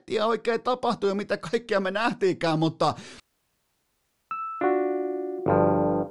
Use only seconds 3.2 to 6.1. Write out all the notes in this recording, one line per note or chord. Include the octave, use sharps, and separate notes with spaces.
E6
D4 F4 F#4
G1 G2 F3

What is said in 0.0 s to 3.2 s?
oikein tapahtui ja mitä kaikkea me nähtiinkään, mutta